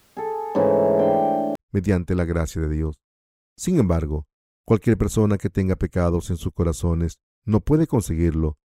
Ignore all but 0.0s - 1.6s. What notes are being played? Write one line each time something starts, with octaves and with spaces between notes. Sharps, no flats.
G#4 A4
G#2 C#3 E3 A3
D4 C5 G5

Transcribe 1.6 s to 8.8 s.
mediante la gracia de Dios. Sin embargo, cualquier persona que tenga pecados en sus corazones no puede conseguirlo,